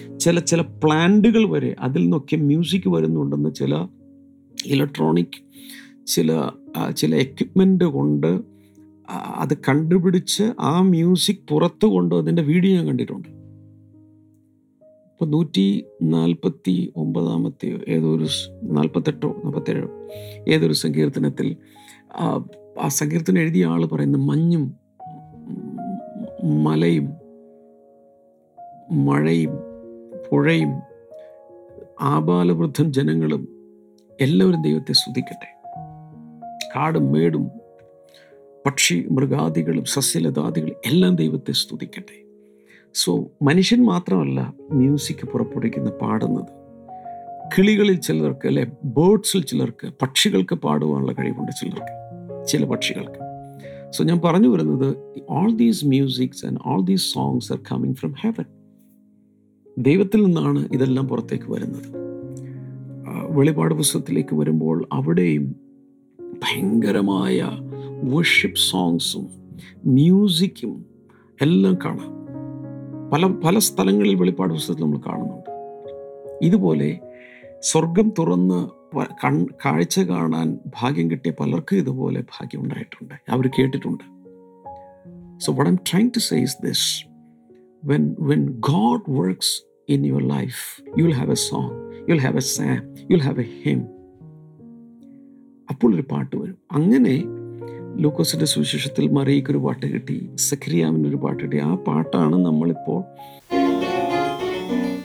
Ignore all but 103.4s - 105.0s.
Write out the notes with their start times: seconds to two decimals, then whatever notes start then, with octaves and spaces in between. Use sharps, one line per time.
103.51 F#2 C#4 F4
103.65 A3
103.81 F3 D4 F#4
103.95 C#3
104.10 D3 F4 G#4
104.25 F4
104.39 A3 D4 F#4
104.53 F#3
104.68 F#2 B3 D4
104.83 D4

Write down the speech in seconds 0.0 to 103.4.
ചില ചില പ്ലാന്റുകൾ വരെ അതിൽ നിന്നൊക്കെ മ്യൂസിക് വരുന്നുണ്ടെന്ന് ചില ഇലക്ട്രോണിക് ചില ചില എക്വിപ്മെന്റ് കൊണ്ട് അത് കണ്ടുപിടിച്ച് ആ മ്യൂസിക് പുറത്തു കൊണ്ട് അതിന്റെ വീഡിയോ ഞാൻ കണ്ടിട്ടുണ്ട്. ഇപ്പോൾ നൂറ്റി നാൽപ്പത്തി ഒമ്പതാമത്തെയോ ഏതോ ഒരു സ് നാൽപ്പത്തെട്ടോ നാൽപ്പത്തേഴോ ഏതൊരു സങ്കീർത്തനത്തിൽ ആ സങ്കീർത്തനം എഴുതിയ ആൾ പറയുന്ന മഞ്ഞും മലയും മഴയും പുഴയും ആബാലവൃദ്ധം ജനങ്ങളും എല്ലാവരും ദൈവത്തെ സ്തുതിക്കട്ടെ. കാടും മേടും പക്ഷി മൃഗാദികളും സസ്യലതാദികളും എല്ലാം ദൈവത്തെ സ്തുതിക്കട്ടെ. സോ മനുഷ്യൻ മാത്രമല്ല മ്യൂസിക് പുറപ്പെടുവിക്കുന്ന പാടുന്നത്. കിളികളിൽ ചിലർക്ക് അല്ലെ ബേർഡ്സിൽ ചിലർക്ക് പക്ഷികൾക്ക് പാടുവാനുള്ള കഴിവുണ്ട് ചിലർക്ക്. ചില പക്ഷികൾക്ക്. സോ ഞാൻ പറഞ്ഞു വരുന്നത് all these musics and all these songs are coming from heaven ദൈവത്തിൽ നിന്നാണ് ഇതെല്ലാം പുറത്തേക്ക് വരുന്നത്. വെളിപാട് പുസ്തകത്തിലേക്ക് വരുമ്പോൾ അവിടെയും ഭയങ്കരമായ വർഷിപ്പ് സോങ്സും മ്യൂസിക്കും എല്ലാം കാണാം. പല പല സ്ഥലങ്ങളിൽ വെളിപ്പാട് പുസ്തകത്തിൽ നമ്മൾ കാണുന്നുണ്ട്. ഇതുപോലെ സ്വർഗം തുറന്ന് കൺ കാഴ്ച കാണാൻ ഭാഗ്യം കിട്ടിയ പലർക്കും ഇതുപോലെ ഭാഗ്യം ഉണ്ടായിട്ടുണ്ട്. അവർ കേട്ടിട്ടുണ്ട്. So what I'm trying to say says this when when God works in your life you will have a song you will have a psalm you will have a hymn അപ്പോൾ ഒരു പാട്ട് വരും. അങ്ങനെ ലൂക്കോസിന്റെ സുവിശേഷത്തിൽ മറിയക്കൊരു പാട്ട് കിട്ടി സഖരിയാമിന് ഒരു പാട്ട് കിട്ടി. ആ പാട്ടാണ് നമ്മളിപ്പോൾ